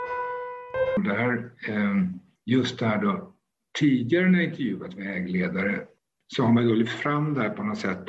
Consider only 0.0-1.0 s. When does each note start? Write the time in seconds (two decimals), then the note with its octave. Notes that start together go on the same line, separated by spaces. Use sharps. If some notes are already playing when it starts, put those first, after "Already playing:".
Already playing: B4
0.74 C5